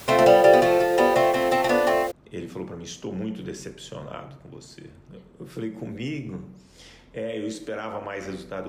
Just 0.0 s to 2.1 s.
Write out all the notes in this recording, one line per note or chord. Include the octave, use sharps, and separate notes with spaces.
A3 C4 F4 A4 C5 F5
A3
G3 B3
G3
B3
F3 A3
F3
G3 B3
A3 C4
A3 C4
A3 C4
C4
B3 D4
A3 C4